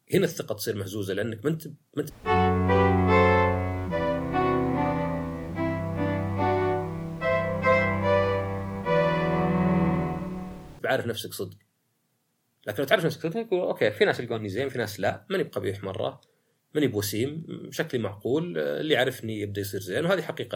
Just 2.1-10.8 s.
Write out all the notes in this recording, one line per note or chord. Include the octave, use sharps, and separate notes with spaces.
F#2 F#3 F#4 A4
G4 B4
A4 C5
E2 C3 E3 B4 D5
D4 F#4
B3 D4
G2 E3 C4 E4
B3 D4
D4 F#4
G2 E3 C5 E5
C5 E5
B4 D5
E2 D3 F#3 B4 D5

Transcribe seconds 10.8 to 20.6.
بعارف نفسك صدق. لكن لو تعرف نفسك صدق تقول okay في ناس يلقوني زين في ناس لا. ماني بقبيح مرة ماني بوسيم شكلي معقول اللي يعرفني يبدأ يصير زين. وهذه حقيقة